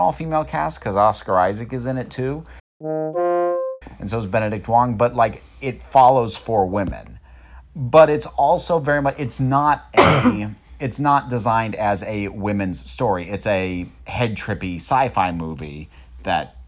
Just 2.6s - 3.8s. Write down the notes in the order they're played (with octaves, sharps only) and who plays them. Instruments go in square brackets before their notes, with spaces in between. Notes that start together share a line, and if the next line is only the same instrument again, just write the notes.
[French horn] D#3
[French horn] F4 [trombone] C5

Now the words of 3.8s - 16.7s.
and so is Benedict Wong, but like it follows four women. But it's also very much it's not a it's not designed as a women's story. It's a head trippy sci-fi movie that